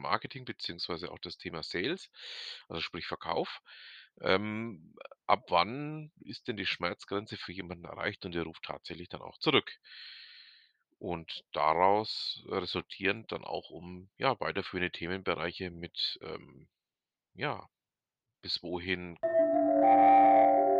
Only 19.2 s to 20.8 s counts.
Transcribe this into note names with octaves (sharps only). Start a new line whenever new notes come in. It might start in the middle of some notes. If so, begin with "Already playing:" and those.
F4 E5
D4
D4 F5
C#5
F4 G5
D4 F5
D4
C#5 E5
C#5 F5
G4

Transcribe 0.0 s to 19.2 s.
Marketing, beziehungsweise auch das Thema Sales, also sprich Verkauf. Ähm, ab wann ist denn die Schmerzgrenze für jemanden erreicht und der ruft tatsächlich dann auch zurück? Und daraus resultieren dann auch um ja, weiterführende Themenbereiche mit, ähm, ja, bis wohin